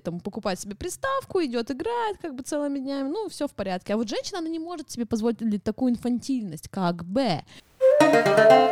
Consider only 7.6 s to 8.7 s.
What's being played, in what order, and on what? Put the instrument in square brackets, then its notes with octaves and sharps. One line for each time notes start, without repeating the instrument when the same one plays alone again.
[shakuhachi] C5
D5
[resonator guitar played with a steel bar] D#4 [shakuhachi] F5
[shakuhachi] D#5
[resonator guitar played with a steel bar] A#3
G3
A3
[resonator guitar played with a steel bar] C4 [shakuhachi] G5
[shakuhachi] F5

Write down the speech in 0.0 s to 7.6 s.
там покупает себе приставку, идет играет как бы целыми днями, ну, все в порядке. А вот женщина, она не может себе позволить такую инфантильность, как бы.